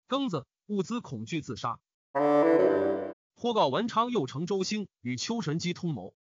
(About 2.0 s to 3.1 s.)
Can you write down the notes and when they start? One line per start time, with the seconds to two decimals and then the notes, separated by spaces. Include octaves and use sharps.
2.15 C#3
2.19 D3
2.43 E3
2.58 F#2
2.67 G2